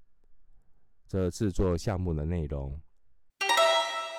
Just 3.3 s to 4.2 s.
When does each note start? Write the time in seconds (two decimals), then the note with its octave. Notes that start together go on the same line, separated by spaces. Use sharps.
3.41 G4
3.49 A#5
3.57 E5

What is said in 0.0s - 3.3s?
这制作项目的内容